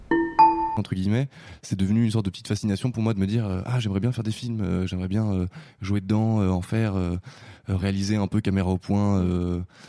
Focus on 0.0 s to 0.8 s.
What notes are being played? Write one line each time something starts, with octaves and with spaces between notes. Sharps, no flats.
E4
A5